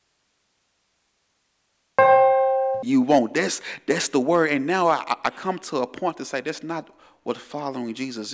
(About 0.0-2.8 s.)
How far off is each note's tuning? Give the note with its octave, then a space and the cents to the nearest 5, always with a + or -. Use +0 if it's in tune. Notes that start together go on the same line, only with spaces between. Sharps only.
C5 +30 G5 +0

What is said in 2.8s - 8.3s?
you want." That's that's the word. And now I, I come to a point to say that's not what following Jesus